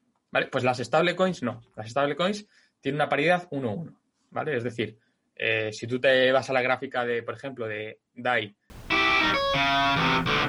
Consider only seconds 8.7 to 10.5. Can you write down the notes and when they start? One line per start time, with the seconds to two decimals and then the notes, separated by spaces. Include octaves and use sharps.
8.91 E4 G4
9.21 G3 D#4
9.34 C#5
9.54 C#3
9.96 E2 C3
10.26 B1 D3